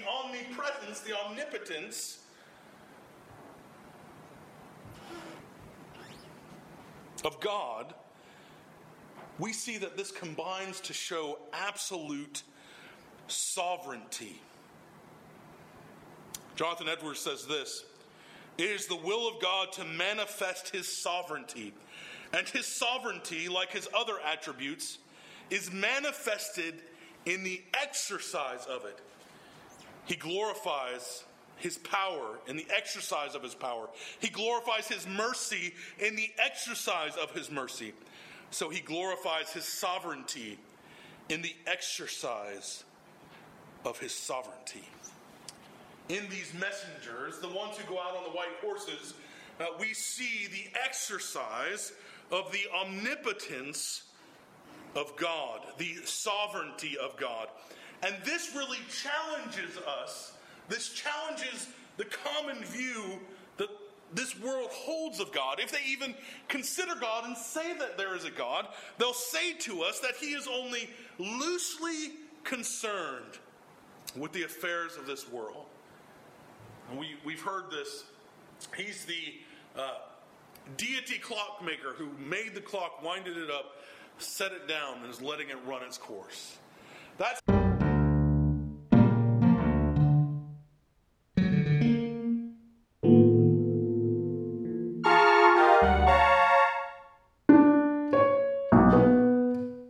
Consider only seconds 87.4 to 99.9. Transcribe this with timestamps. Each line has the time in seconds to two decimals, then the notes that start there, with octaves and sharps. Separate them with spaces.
87.48 B1 F#2 G3
87.80 D2
88.92 A#2 C#3 G3 A#3
89.42 F3 A#3
89.58 D2
89.96 D3
91.37 F#3
91.52 D3
91.66 D3
91.81 A#3
93.03 A2 D#3 A#3 B3 F4 A4
94.65 E3
95.04 F4 G#4 A5 A#5 C#6 F6
95.55 F4 G4 A#4 D#5 F5
95.82 D2 G3 F#5
96.07 C#5 F5 A5 A#5 C#6
97.49 D4
98.13 C#5
98.72 B1
98.93 B3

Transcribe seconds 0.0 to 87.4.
omnipresence, the omnipotence of God, we see that this combines to show absolute sovereignty. Jonathan Edwards says this It is the will of God to manifest his sovereignty, and his sovereignty, like his other attributes, is manifested in the exercise of it. He glorifies his power in the exercise of his power. He glorifies his mercy in the exercise of his mercy. So he glorifies his sovereignty in the exercise of his sovereignty. In these messengers, the ones who go out on the white horses, uh, we see the exercise of the omnipotence of God, the sovereignty of God. And this really challenges us. This challenges the common view that this world holds of God. If they even consider God and say that there is a God, they'll say to us that He is only loosely concerned with the affairs of this world. And we, we've heard this. He's the uh, deity clockmaker who made the clock, winded it up, set it down and is letting it run its course. That's